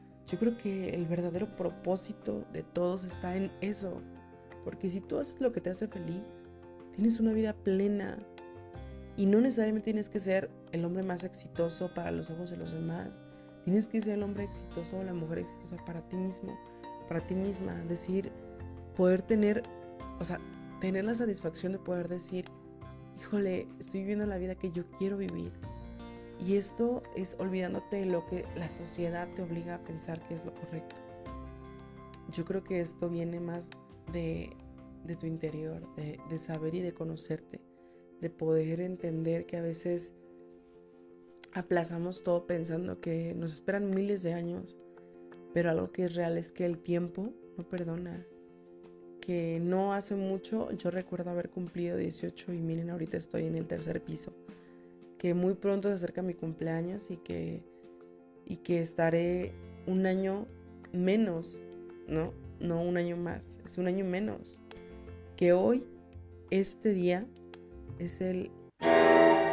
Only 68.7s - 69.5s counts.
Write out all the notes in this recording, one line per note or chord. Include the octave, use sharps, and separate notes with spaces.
E2 A2 C3 E3 G4 E5 A#5